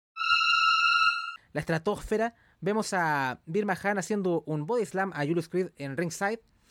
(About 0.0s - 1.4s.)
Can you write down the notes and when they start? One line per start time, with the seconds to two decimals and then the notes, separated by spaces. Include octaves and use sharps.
0.15 E6 F6